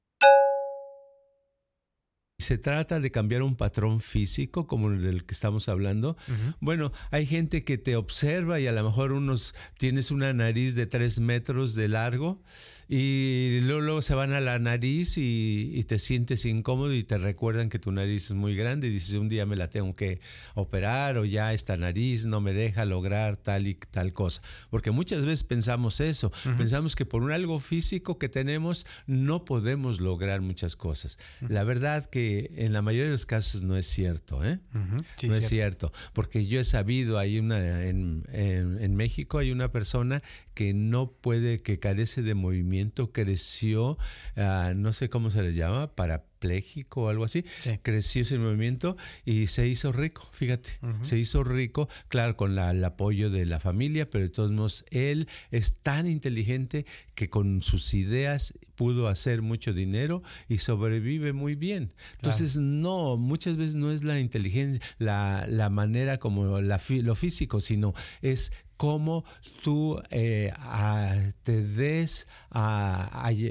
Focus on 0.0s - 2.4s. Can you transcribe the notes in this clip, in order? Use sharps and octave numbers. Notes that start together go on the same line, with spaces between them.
C#5 G#5 F#6 E7